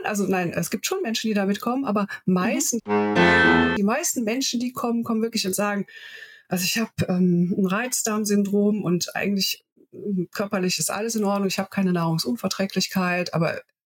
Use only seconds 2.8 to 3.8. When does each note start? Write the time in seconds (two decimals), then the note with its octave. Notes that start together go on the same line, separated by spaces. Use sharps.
2.89 G#2
3.15 F2 F3 A3
3.43 E2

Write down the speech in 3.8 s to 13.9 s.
die meisten Menschen, die kommen, kommen wirklich und sagen, also ich habe ähm, ein Reizdarmsyndrom und eigentlich hm, körperlich ist alles in Ordnung, ich habe keine Nahrungsunverträglichkeit, aber